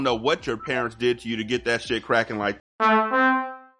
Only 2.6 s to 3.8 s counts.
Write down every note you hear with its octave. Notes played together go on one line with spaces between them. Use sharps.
A3
C4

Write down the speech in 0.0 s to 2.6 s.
know what your parents did to you to get that shit cracking like